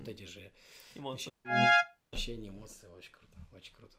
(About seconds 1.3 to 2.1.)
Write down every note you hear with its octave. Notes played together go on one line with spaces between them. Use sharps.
B2 G#3 F5 G#5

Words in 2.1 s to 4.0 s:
ощущения, эмоции, очень круто, очень круто.